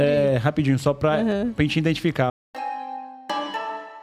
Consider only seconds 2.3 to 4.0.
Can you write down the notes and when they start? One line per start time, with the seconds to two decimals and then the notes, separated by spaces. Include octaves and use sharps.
2.55 C4 G5 G#5
3.29 D3 D5 G#5 B5
3.54 A4 E5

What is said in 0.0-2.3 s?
é, rapidinho, só pra, Uhum. pra gente identificar.